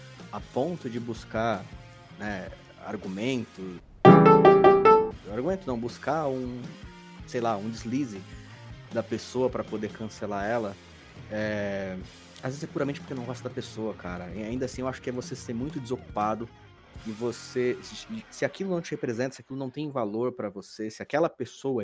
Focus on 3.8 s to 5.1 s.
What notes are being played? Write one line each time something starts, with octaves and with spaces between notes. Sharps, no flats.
C#3 E3 G3 G4
A4
G4
G4
A4